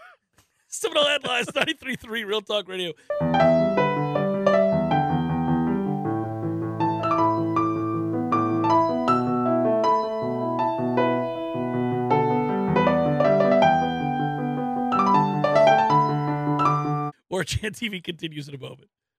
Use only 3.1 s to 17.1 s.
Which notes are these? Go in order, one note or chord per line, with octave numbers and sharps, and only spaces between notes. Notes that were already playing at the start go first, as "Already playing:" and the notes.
Already playing: D5
E2
G5
E2 E5
G3
D3 B4
D3
G3 D5
G3
D5
G3 E5
E2
D3 G5
E2
E2
E2
G3
D3
A2
A2
E3
A2
E3 A5
E4 E6
D6
A2 B5
E3
A2 D6
A2
E3
B3
A2 D6
E3
A5
E4 B5
B3
B2 E6
B2
E4
A3
A3 B5
A3
B2
E4
E4 A5
B2
E4 B4
E4
E4
B2
B2
B2
D3 A4
B3
G3
E2
B4
B3 D5
D3
D5
G3 E5
B3 D5
E5
E2 G5
B3
D3
D3
B3
B3
B3
E6
G3 D6
B5
D3 A5
D3
D5
A3 E5
A3 G5
A5
D3 B5
D3
D4
D3
E6
D3 D6
D3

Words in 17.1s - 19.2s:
War Chant TV continues in a moment.